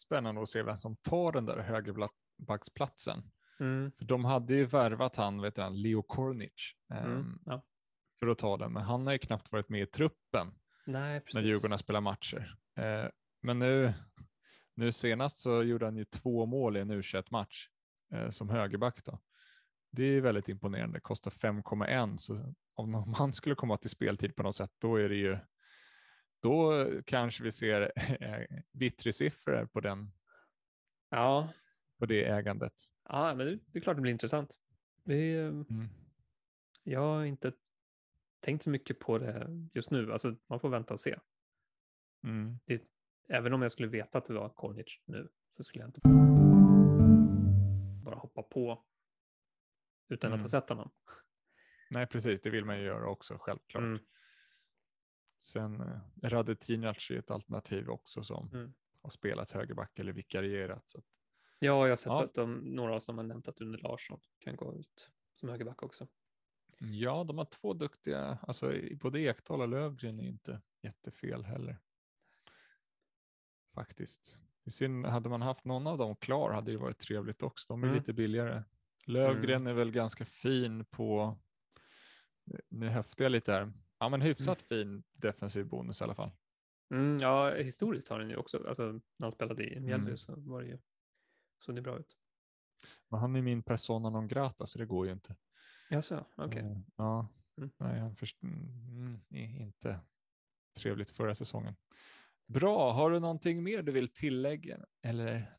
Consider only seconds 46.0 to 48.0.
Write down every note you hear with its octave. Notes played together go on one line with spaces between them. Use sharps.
D3 C4
G2
G3
D3
G2 A3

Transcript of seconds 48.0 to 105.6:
bara hoppa på utan mm. att ha sett honom. Nej, precis. Det vill man ju göra också, självklart. Mm. Sen eh, Radetinac är ett alternativ också som mm. har spelat högerback eller vikarierat. Så att, ja, jag har sett ja. att de, några som har nämnt att Une Larsson kan gå ut som högerback också. Ja, de har två duktiga, alltså både Ekdal och Lövgren är inte jättefel heller. Faktiskt. Synd, hade man haft någon av dem klar hade det varit trevligt också. De är mm. lite billigare. Lövgren mm. är väl ganska fin på, nu höftar jag lite här, ja men hyfsat mm. fin defensiv bonus i alla fall. Mm, ja, historiskt har den ju också, alltså när han spelade i Mjällby mm. så var det ju, såg det bra ut. Men han är min persona non grata så det går ju inte. Jaså, okej. Okay. Uh, ja, mm. nej, han först, mm, inte trevligt förra säsongen. Bra, har du någonting mer du vill tillägga eller